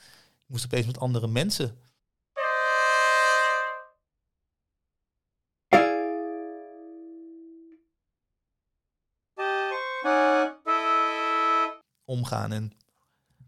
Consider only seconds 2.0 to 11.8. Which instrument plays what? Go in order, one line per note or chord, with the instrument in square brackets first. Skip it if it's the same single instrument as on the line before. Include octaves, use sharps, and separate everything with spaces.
[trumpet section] C5 D5 D#5
[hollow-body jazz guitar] E4 G#4 D5 F5
[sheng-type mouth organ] G4 D#5 A5
C5 C#6
C#4 D#4 D5 F#5 G#5
E4 A4 D#5 E5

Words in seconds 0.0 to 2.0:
ik moest opeens met andere mensen